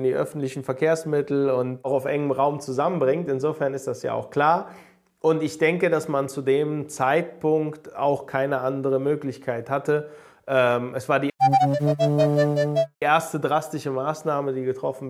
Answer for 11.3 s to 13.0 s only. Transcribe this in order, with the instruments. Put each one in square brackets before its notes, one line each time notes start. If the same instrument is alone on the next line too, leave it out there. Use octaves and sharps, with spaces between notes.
[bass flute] C#3 [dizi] G5
[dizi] G5
[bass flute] C#3 [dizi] F#5
[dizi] D5
[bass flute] D3
[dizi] D#5
[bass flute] D3 [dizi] E5
[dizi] D#5
D5
D5
E5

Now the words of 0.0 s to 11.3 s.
die öffentlichen Verkehrsmittel und auch auf engem Raum zusammenbringt. Insofern ist das ja auch klar. Und ich denke, dass man zu dem Zeitpunkt auch keine andere Möglichkeit hatte. Ähm, es war die